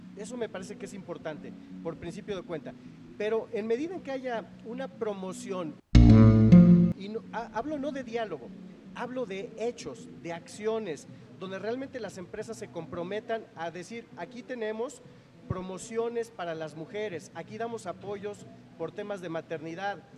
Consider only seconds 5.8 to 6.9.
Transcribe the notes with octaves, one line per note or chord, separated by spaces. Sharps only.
A#1
A2
F3